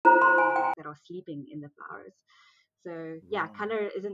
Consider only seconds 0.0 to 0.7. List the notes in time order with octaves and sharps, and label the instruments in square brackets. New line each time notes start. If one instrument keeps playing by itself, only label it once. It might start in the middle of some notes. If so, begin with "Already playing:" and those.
[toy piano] F4 C5 A#5
C6
G#5
G5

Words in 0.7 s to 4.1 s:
that are sleeping in the flowers. So, yeah, wow. color isn't